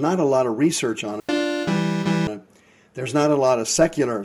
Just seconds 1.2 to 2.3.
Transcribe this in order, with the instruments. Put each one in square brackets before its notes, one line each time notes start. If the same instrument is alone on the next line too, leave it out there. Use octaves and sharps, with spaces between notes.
[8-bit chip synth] D4 F4
E3 G3
E3 G3